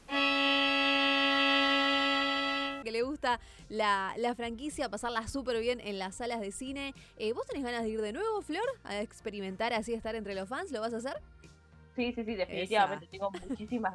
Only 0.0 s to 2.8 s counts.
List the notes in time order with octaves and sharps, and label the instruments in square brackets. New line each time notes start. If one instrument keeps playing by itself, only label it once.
[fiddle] C#4 E5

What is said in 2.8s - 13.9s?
que le gusta la, la franquicia, pasarla súper bien en las salas de cine. Eh, ¿Vos tenés ganas de ir de nuevo, Flor? A experimentar así, estar entre los fans. ¿Lo vas a hacer? Sí, sí, sí, definitivamente. Tengo muchísimas